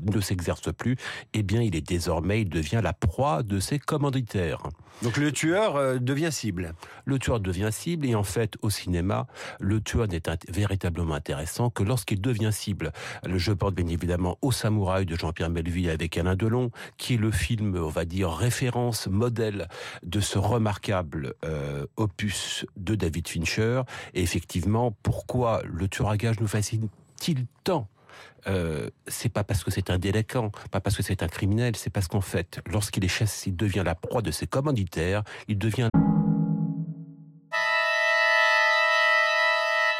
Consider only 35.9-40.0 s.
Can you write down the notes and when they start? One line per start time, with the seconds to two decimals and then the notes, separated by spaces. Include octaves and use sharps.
35.94 D#3 E3 G#3 C#4
37.53 D#5 E5 A5 B5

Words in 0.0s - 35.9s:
ne s'exerce plus, eh bien, il est désormais, il devient la proie de ses commanditaires. Donc le tueur euh, devient cible. Le tueur devient cible et en fait, au cinéma, le tueur n'est véritablement intéressant que lorsqu'il devient cible. Je pense bien évidemment au Samouraï de Jean-Pierre Melville avec Alain Delon, qui est le film, on va dire, référence, modèle de ce remarquable euh, opus de David Fincher. Et effectivement, pourquoi le tueur à gage nous fascine-t-il tant? Euh, c'est pas parce que c'est un délinquant, pas parce que c'est un criminel, c'est parce qu'en fait, lorsqu'il est chassé, il devient la proie de ses commanditaires, il devient